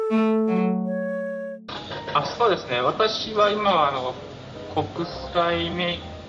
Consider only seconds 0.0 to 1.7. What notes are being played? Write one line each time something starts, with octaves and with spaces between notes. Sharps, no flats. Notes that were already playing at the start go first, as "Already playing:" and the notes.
Already playing: A4
A3
F#3
C#5